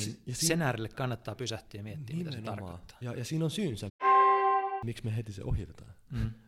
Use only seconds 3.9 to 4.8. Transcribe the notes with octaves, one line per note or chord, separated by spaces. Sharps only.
G4 C6